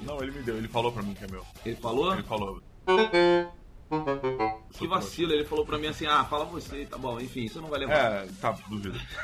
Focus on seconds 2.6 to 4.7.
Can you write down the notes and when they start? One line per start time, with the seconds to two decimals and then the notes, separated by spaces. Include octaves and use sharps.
2.88 F#3
2.97 A3
3.13 F3
3.92 D#3
4.07 C#3
4.23 C3
4.39 A2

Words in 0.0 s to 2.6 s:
Não, ele me deu, ele falou pra mim que é meu. Ele falou? Ele falou.